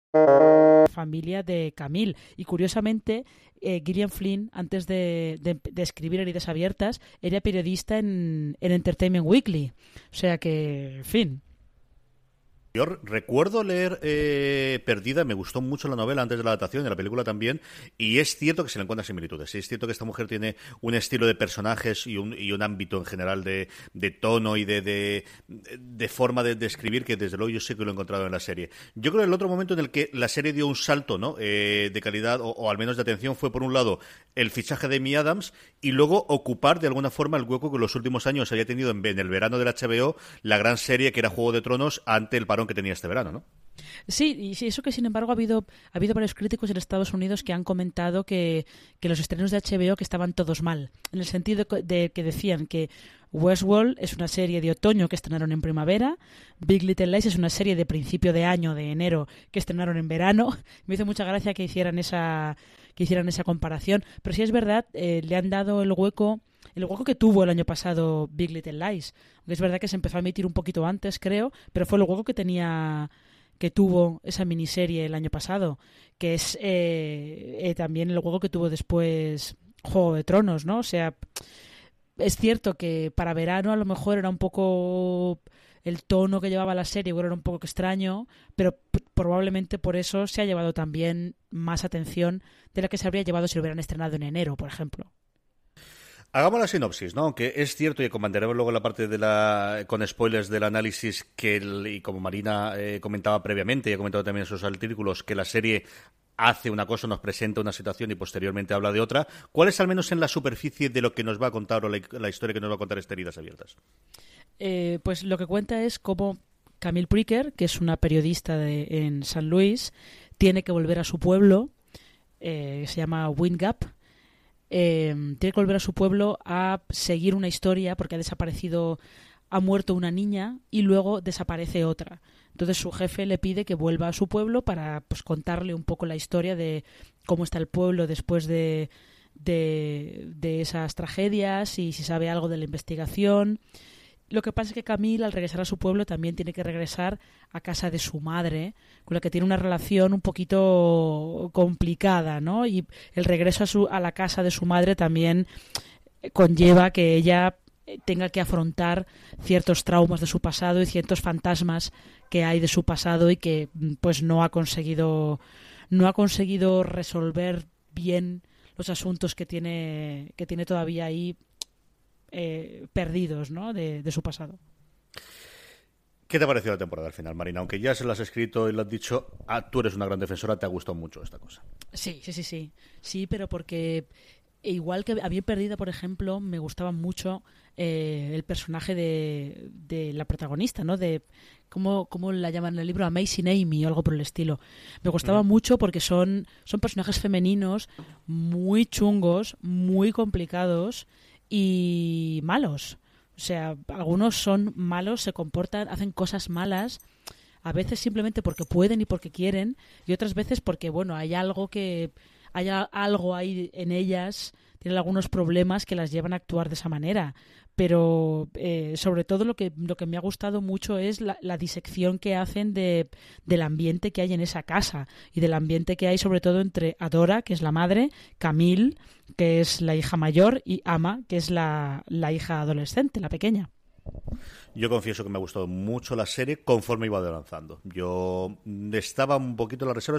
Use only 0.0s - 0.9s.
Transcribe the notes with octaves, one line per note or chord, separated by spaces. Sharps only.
D#3
C#3
D#3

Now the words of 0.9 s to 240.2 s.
familia de Camille. Y curiosamente, eh, Gillian Flynn, antes de, escribir Heridas Abiertas, era periodista en, en Entertainment Weekly. O sea que, en fin Yo recuerdo leer eh, Perdida, me gustó mucho la novela antes de la adaptación, de la película también, y es cierto que se le encuentran similitudes. Es cierto que esta mujer tiene un estilo de personajes y un, y un ámbito en general de, tono y de, de, forma de, escribir que desde luego yo sé que lo he encontrado en la serie. Yo creo que el otro momento en el que la serie dio un salto ¿no? Eh, de calidad o, al menos de atención fue por un lado el fichaje de Amy Adams y luego ocupar de alguna forma el hueco que en los últimos años había tenido en, en el verano del HBO la gran serie que era Juego de Tronos ante el que tenía este verano, ¿no? Sí, y eso que sin embargo ha habido, ha habido varios críticos en Estados Unidos que han comentado que, que los estrenos de HBO que estaban todos mal, en el sentido de que decían que Westworld es una serie de otoño que estrenaron en primavera, Big Little Lies es una serie de principio de año, de enero, que estrenaron en verano. Me hizo mucha gracia que hicieran esa, que hicieran esa comparación, pero sí es verdad, eh, le han dado el hueco el hueco que tuvo el año pasado Big Little Lies. Aunque es verdad que se empezó a emitir un poquito antes, creo, pero fue el hueco que tenía que tuvo esa miniserie el año pasado, que es eh, eh, también el juego que tuvo después Juego de Tronos, ¿no? O sea, es cierto que para verano a lo mejor era un poco el tono que llevaba la serie era un poco extraño, pero probablemente por eso se ha llevado también más atención de la que se habría llevado si lo hubieran estrenado en enero, por ejemplo. Hagamos la sinopsis, ¿no? Aunque es cierto, y comentaremos luego la parte de la con spoilers del análisis, que y como Marina eh, comentaba previamente, y ha comentado también en sus artículos, que la serie hace una cosa, nos presenta una situación y posteriormente habla de otra. ¿Cuál es al menos en la superficie de lo que nos va a contar o la, historia que nos va a contar este Heridas Abiertas? Eh, pues lo que cuenta es cómo Camille Pricker, que es una periodista de, en San Luis, tiene que volver a su pueblo, eh, se llama Windgap, eh, tiene que volver a su pueblo a seguir una historia porque ha desaparecido, ha muerto una niña y luego desaparece otra. Entonces su jefe le pide que vuelva a su pueblo para pues, contarle un poco la historia de cómo está el pueblo después de, de, de esas tragedias y si sabe algo de la investigación. Lo que pasa es que Camille, al regresar a su pueblo, también tiene que regresar a casa de su madre, con la que tiene una relación un poquito complicada, ¿no? Y el regreso a, su, a la casa de su madre también conlleva que ella tenga que afrontar ciertos traumas de su pasado y ciertos fantasmas que hay de su pasado y que pues no ha conseguido no ha conseguido resolver bien los asuntos que tiene que tiene todavía ahí eh, perdidos ¿no? de, su pasado. ¿Qué te ha parecido la temporada al final, Marina? Aunque ya se lo has escrito y lo has dicho, ah, tú eres una gran defensora, te ha gustado mucho esta cosa. Sí, sí, sí, sí. Sí, pero porque igual que había perdido, por ejemplo, me gustaba mucho eh, el personaje de, de, la protagonista, ¿no? De cómo, cómo la llaman en el libro Amazing Amy o algo por el estilo. Me gustaba mucho porque son, son personajes femeninos muy chungos, muy complicados y malos. O sea, algunos son malos, se comportan, hacen cosas malas, a veces simplemente porque pueden y porque quieren, y otras veces porque, bueno, hay algo que, hay algo ahí en ellas, tienen algunos problemas que las llevan a actuar de esa manera pero eh, sobre todo lo que, lo que me ha gustado mucho es la, disección que hacen de, del ambiente que hay en esa casa y del ambiente que hay sobre todo entre Adora, que es la madre, Camille, que es la hija mayor, y Ama, que es la, la hija adolescente, la pequeña. Yo confieso que me ha gustado mucho la serie conforme iba avanzando. Yo estaba un poquito en la reserva.